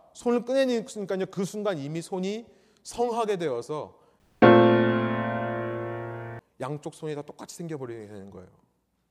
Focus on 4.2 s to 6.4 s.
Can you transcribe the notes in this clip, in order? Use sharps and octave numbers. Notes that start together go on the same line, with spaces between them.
A#2 A3 C4 F4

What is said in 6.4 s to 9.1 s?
양쪽 손이 다 똑같이 생겨버리게 되는 거예요.